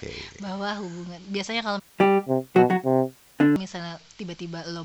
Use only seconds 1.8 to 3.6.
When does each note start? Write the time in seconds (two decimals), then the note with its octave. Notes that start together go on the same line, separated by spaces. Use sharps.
2.00 G3 G4
2.28 C3
2.56 B2 F#3 F#4
2.70 F#3 F#4
2.85 C3
3.40 D3 D4